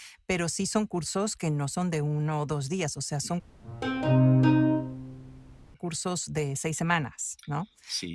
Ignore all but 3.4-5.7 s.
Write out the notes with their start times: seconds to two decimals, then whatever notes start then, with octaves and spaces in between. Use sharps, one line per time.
3.62 A#2
3.82 C4
4.03 C3 D#4
4.43 D#4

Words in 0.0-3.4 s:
pero sí son cursos que no son de uno o dos días, o sea, son